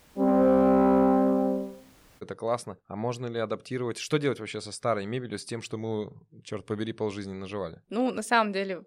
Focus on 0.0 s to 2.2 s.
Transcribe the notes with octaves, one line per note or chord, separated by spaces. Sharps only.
G3 C4